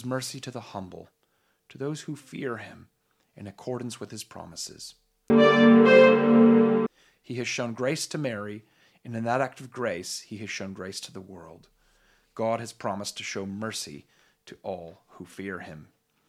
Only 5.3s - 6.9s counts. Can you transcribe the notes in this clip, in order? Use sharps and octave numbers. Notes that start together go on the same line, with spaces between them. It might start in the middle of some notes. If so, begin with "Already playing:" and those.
Already playing: D3 G3 A#3
D5
C5